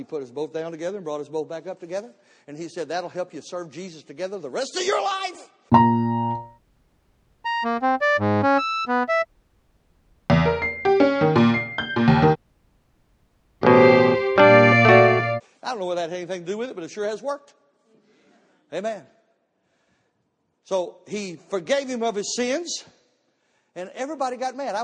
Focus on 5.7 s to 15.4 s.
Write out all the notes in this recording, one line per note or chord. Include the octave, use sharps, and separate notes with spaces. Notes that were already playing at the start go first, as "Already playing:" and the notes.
A#2 A#5
A#5
A#3
C4
D5
G#2
C#4
E6
B3
E5
E2
A#4
C7
G4
C#4
D#3
A#2
C7
G6
A#2
D#2
D#3
A1 B2 G4 C5
A#2 G3 D4 D5 F5
A3 F#4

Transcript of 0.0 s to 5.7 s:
he put us both down together and brought us both back up together. And he said, that'll help you serve Jesus together the rest of your life.